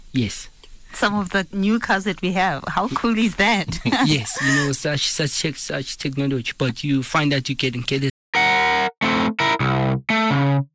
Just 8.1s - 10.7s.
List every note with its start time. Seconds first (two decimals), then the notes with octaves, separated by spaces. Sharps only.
8.35 A#4 F#5
9.02 A3 C4
9.40 E4 A#4
9.60 C2
10.10 A3
10.30 C#3